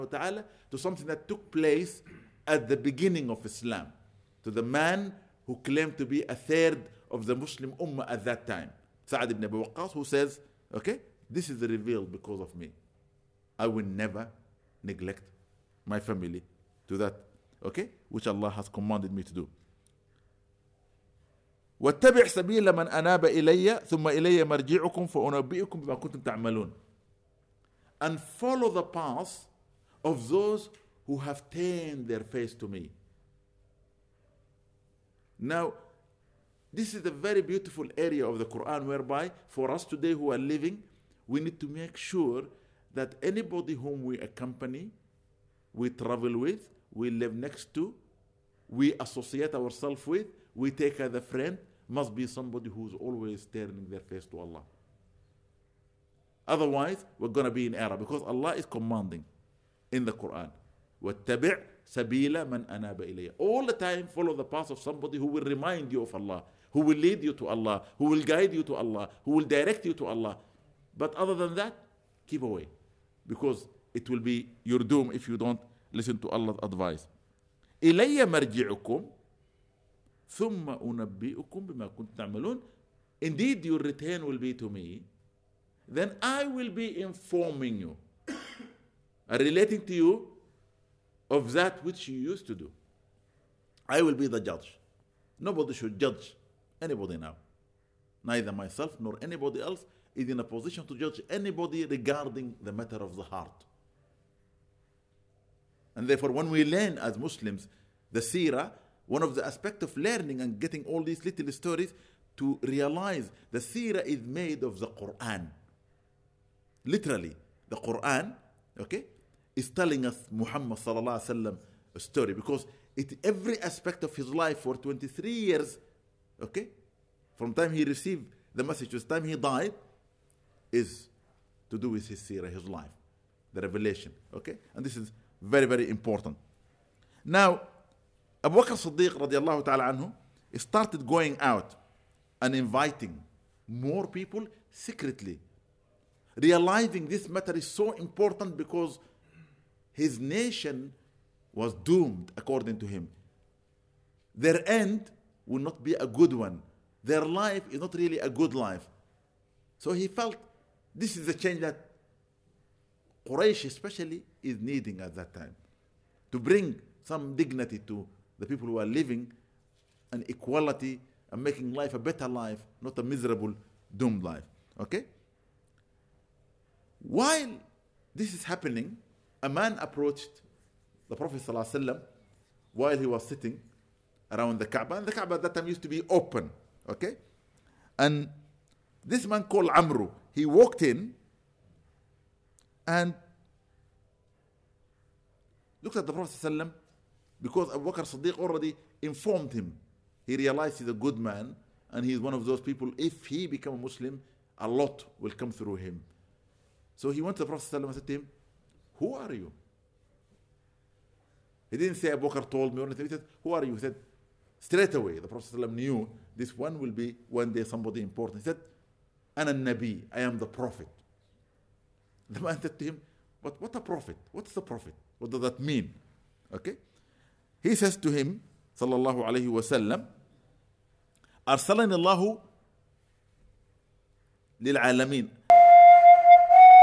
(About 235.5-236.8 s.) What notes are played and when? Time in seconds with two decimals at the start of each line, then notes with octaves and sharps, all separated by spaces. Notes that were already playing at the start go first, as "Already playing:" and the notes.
Already playing: F5
236.52 F#5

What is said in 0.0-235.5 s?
wa ta'ala to something that took place at the beginning of Islam To the man who claimed to be a third of the Muslim Ummah at that time. Sa'ad ibn Abi Waqqas who says, okay, this is revealed because of me. I will never neglect my family to that, okay, which Allah has commanded me to do. واتبع سبيل من أناب إلي ثم إلي مرجعكم فأنبئكم بما كنتم تعملون and follow the path of those who have turned their face to me. now, this is a very beautiful area of the Quran whereby for us today who are living, we need to make sure that anybody whom we accompany, we travel with, we live next to, we associate ourselves with, we take as a friend, must be somebody who's always turning their face to Allah. Otherwise, we're going to be in error because Allah is commanding in the Quran. وَاتَّبِعْ سَبِيلَ مَنْ أَنَابَ إِلَيَّ All the time follow the path of somebody who will remind you of Allah, who will lead you to Allah, who will guide you to Allah, who will direct you to Allah. But other than that, keep away. Because it will be your doom if you don't listen to Allah's advice. إِلَيَّ مَرْجِعُكُمْ ثم أنبئكم بما كنتم تعملون Indeed your return will be to me then I will be informing you relating to you of that which you used to do I will be the judge nobody should judge anybody now. Neither myself nor anybody else is in a position to judge anybody regarding the matter of the heart. And therefore, when we learn as Muslims the seerah, one of the aspects of learning and getting all these little stories to realize the seerah is made of the Quran. Literally, the Quran, okay, is telling us Muhammad sallallahu alaihi wasallam a story because it every aspect of his life for 23 years, okay, from time he received the message to the time he died, is to do with his seerah, his life, the revelation, okay, and this is very very important. Now, Abu Bakr Siddiq radiallahu ta'ala anhu started going out and inviting more people secretly, realizing this matter is so important because his nation was doomed according to him. Their end will not be a good one. Their life is not really a good life. So he felt this is the change that Quraysh especially is needing at that time to bring some dignity to the people who are living and equality and making life a better life, not a miserable, doomed life. Okay? While this is happening, a man approached the Prophet ﷺ while he was sitting around the Kaaba. And the Kaaba at that time used to be open. Okay? And this man called Amru, he walked in and looked at the Prophet ﷺ because Abu Bakr Siddiq already informed him. He realized he's a good man and he's one of those people, if he become a Muslim, a lot will come through him. So he went to the Prophet ﷺ and said to him, Who are you? He didn't say Abu Bakr told me or anything. He said, Who are you? He said, Straight away, the Prophet ﷺ knew this one will be one day somebody important. He said, Ana Nabi, I am the Prophet. The man said to him, But what a prophet? What's the prophet? What does that mean? Okay? He says to him, Sallallahu Alaihi Wasallam, أرسلني الله للعالمين